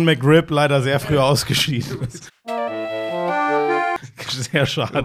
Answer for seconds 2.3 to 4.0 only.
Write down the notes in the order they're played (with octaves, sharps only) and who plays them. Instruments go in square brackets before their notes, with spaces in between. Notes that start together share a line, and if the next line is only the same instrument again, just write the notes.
[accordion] A#3 [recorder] E5
[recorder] D5
[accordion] A2 [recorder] E5
[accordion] A2
F3
[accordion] D4 [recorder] G5
[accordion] D3
F4